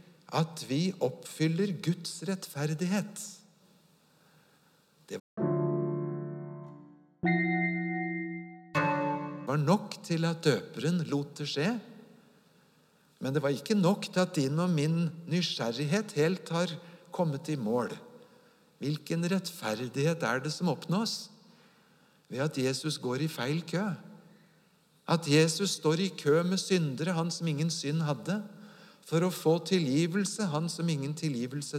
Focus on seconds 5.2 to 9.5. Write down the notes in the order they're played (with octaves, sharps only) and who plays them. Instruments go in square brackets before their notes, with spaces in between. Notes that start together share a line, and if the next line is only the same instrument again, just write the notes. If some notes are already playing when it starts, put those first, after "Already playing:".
[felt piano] D3 F3 F#3 A3
[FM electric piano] F3 E4 F#5 A#6 C7
[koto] D3 F3 F#3 D4 F#4